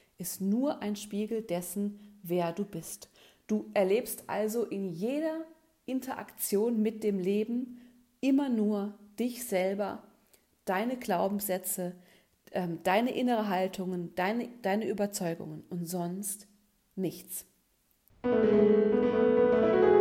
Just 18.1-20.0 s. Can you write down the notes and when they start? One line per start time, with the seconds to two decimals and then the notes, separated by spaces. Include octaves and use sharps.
18.24 B3
18.32 A3
18.43 G#3
18.53 A3
18.92 B3
19.03 B3
19.13 A3
19.37 B3
19.52 A3
19.63 E4
19.73 F#4
19.82 G#4